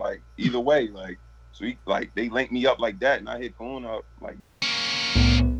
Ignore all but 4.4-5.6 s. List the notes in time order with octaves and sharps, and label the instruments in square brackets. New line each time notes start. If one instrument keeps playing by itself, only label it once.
[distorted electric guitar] A#3 C#4
[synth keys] C2 B3 [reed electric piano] A2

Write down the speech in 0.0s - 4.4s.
Like either way, like so he like they linked me up like that, and I hit Kahuna up, like,